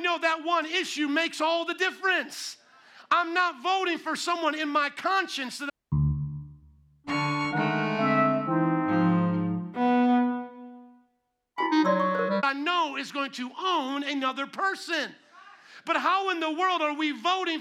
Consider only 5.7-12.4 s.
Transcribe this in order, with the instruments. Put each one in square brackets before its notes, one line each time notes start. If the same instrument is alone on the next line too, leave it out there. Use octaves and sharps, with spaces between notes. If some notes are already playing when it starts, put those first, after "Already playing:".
[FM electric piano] D2
[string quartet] D3 C#6 F6 [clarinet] D4
[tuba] D#3 [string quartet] G#3 A3 [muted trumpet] A#4 [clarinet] F#5
[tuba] D3 [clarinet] C4 [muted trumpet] E5
[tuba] E3 [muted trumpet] C4 [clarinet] D#4
[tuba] G#2 [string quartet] F3
[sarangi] B3
[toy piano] E4 F#4 G#5 [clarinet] B5
[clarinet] D#4
[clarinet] F#3 [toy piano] D5 C6 E6
[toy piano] C#6
A#4 C5
[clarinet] G3